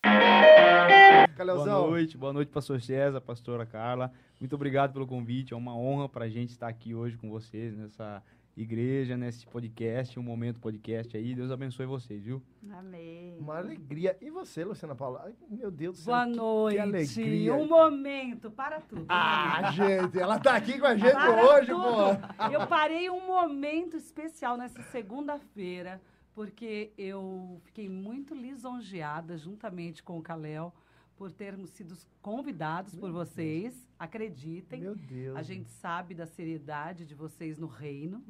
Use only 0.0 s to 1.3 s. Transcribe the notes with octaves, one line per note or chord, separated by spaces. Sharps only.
G#2
G#2 A#4
D#5
F3
G4
F2 D#3